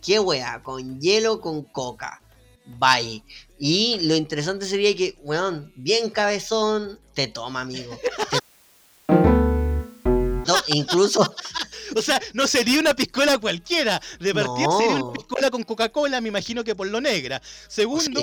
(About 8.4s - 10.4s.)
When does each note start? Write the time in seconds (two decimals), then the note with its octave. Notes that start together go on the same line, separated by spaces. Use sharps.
9.09 D#3 F3
9.24 D2 A3 B3
10.05 F1 B2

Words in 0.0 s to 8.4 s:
¿Qué weá? Con hielo, con coca. Bye. Y lo interesante sería que, weón, bien cabezón, te toma, amigo. Te